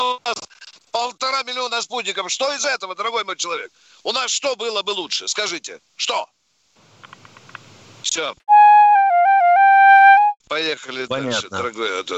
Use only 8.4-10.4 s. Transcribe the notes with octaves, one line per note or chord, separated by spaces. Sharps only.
G#5
G5
F5
G5
F5
G5
G#5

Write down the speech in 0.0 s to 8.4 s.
у нас полтора миллиона спутников. Что из этого, дорогой мой человек? У нас что было бы лучше? Скажите, что? Все,